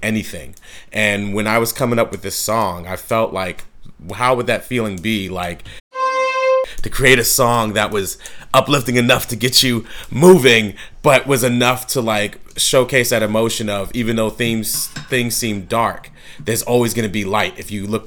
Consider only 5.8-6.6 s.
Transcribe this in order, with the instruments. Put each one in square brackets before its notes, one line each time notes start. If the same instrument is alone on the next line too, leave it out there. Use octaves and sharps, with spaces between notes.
[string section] C5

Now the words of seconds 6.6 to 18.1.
to create a song that was uplifting enough to get you moving, but was enough to like showcase that emotion of even though themes things seem dark, there's always going to be light if you look